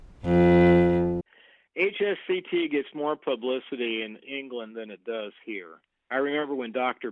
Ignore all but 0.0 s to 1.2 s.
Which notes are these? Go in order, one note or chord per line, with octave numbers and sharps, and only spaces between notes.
F2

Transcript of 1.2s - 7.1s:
HSCT gets more publicity in England than it does here. I remember when Dr.